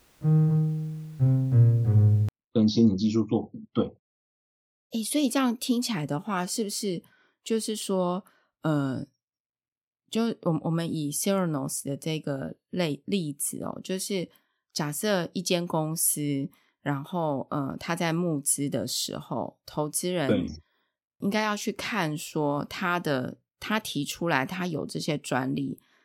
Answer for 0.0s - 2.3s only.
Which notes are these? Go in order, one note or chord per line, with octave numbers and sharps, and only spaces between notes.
D#3
C3
A#2
G#2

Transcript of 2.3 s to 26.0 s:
跟先前技术做比对。哎，所以这样听起来的话，是不是就是说？呃，就我我们以 s e r a n o s 的这个例例子哦，就是 假设一间公司，然后呃，他在募资的时候，投资人应该要去看说他的他提出来他有这些专利，